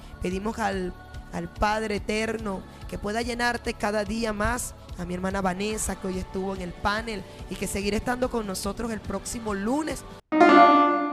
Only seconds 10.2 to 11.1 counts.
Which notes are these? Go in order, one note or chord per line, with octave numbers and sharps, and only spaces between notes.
D#4
F4
D4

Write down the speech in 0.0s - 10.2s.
Pedimos al, al Padre Eterno que pueda llenarte cada día más. A mi hermana Vanessa, que hoy estuvo en el panel y que seguirá estando con nosotros el próximo lunes,